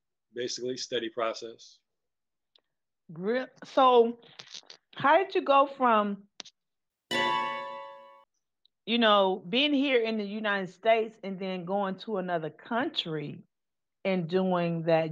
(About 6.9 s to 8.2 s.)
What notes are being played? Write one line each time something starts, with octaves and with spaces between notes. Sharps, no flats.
C#5 A5 B5